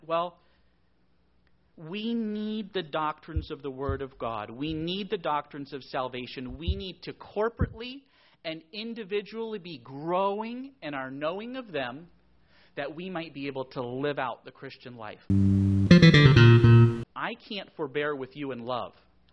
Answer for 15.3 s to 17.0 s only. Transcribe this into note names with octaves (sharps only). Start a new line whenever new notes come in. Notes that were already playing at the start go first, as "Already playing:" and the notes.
Already playing: G2
F3
E3
D3
C3
A#2
A#2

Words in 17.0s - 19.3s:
I can't forbear with you in love.